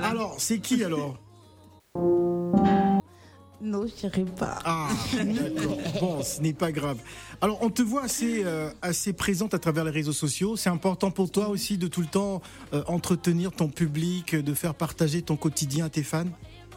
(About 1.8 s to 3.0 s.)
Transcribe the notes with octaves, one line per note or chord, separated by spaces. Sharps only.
F3
G3